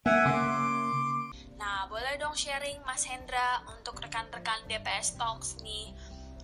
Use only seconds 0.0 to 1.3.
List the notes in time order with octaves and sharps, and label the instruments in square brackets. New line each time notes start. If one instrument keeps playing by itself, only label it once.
[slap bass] A#3 [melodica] E5 F#5 G#5
[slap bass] C#3 A#3 [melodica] C6 D6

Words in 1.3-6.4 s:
Nah, boleh dong sharing Mas Hendra untuk rekan-rekan DPS Talks nih.